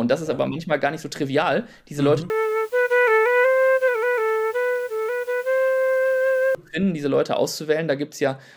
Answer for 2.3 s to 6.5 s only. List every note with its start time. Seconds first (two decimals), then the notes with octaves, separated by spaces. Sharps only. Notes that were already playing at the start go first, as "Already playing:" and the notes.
Already playing: A4
2.72 B4
2.89 B4
3.07 A4
3.25 B4
3.44 C5
3.80 C5
3.88 B4
3.95 A4
4.02 B4
4.17 A4
4.53 B4
4.90 A4
5.08 B4
5.26 B4
5.45 C5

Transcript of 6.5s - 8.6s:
zu finden, diese Leute auszuwählen. Da gibt es ja